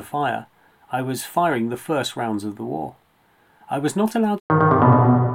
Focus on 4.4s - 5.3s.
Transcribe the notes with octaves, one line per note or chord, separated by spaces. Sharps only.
D#3
D#3
C3
B2
B2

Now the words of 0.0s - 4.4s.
fire, I was firing the first rounds of the war. I was not allowed